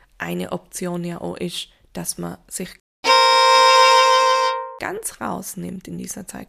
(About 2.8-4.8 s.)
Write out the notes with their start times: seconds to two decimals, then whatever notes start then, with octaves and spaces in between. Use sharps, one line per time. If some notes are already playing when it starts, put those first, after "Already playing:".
3.05 A#4 C5